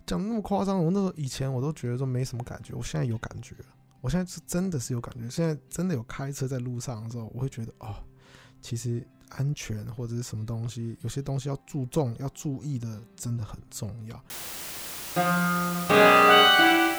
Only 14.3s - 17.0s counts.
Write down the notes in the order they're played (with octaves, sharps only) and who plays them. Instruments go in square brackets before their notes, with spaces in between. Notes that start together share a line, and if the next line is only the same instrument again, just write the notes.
[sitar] F3
[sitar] F#2 B2 G#3 [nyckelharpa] G4 D5
[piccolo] F#5
[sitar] E4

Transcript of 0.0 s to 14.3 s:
讲那么夸张，我那时候以前我都觉得说没什么感觉，我现在有感觉，我现在是真的是有感觉，现在真的有开车在路上的时候，我会觉得哦，其实。安全或者是什么东西，有些东西要注重、要注意的，真的很重要。